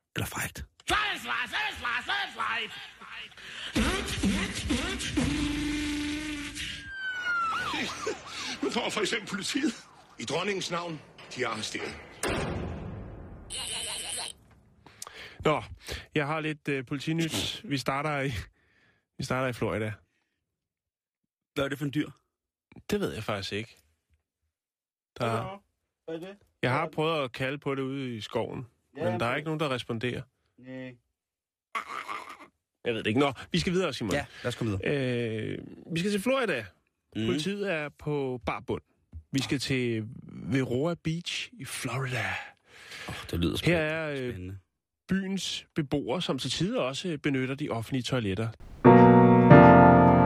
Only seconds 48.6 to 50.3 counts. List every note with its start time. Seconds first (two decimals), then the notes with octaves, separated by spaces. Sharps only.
48.85 B2 F#3 A#3
49.50 F2 C3 F3 A#3 D4